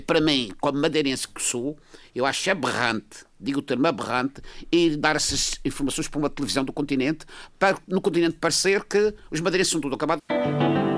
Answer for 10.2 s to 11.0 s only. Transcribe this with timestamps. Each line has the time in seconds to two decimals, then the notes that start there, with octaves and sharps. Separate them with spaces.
10.30 B3 D4 E4
10.45 D3
10.60 B3 C#4 E4
10.76 G3 C4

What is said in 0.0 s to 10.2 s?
E para mim, como madeirense que sou, eu acho aberrante, digo o termo aberrante, ir dar essas informações para uma televisão do continente, para no continente parecer que os madeirenses são tudo acabado.